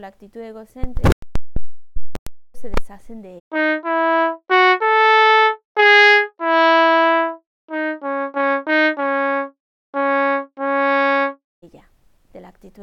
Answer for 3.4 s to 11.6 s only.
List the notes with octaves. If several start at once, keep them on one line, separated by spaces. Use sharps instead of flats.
D#4
E4
F#4
A4
G#4
E4
D#4
C#4
C#4
D#4
C#4
C#4
C#4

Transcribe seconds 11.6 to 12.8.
ella, de la actitud